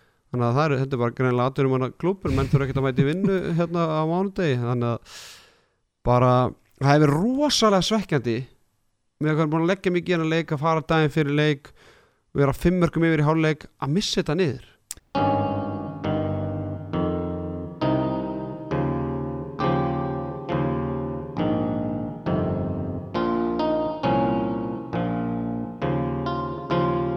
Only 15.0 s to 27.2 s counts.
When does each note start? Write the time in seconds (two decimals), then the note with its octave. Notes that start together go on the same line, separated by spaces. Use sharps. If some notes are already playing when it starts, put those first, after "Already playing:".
15.15 G#1 G2 D#3 C#4
16.04 G1 G2 D#3
16.93 F2 D#3
17.81 C2 C3 D#3 D#4
18.71 D#2 C#3 F3
19.59 D#2 C#3 F3 G4
20.49 D#2 C#3 F3
21.37 A#1 G#2 D#3
22.26 G1 F2 C3 D#3
23.14 A#1 A#2 F3 F4
23.59 D#4
24.03 C2 A#2 F3 C#4
24.93 A#1 A#2 F3
25.82 D#2 C#3 F3
26.26 F4
26.70 D#2 C#3 F3 F4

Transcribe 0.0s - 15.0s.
Þannig að það er, þetta er bara greinlega aðturum hana klúpur, menn þurfa ekkert að mæti vinnu hérna á mánudegi, þannig að bara, það hefur rosalega svekkjandi með að hvað er búin að leggja mikið í hann að leik að fara daginn fyrir leik vera fimmörkum yfir í hálfleik að missa þetta niður.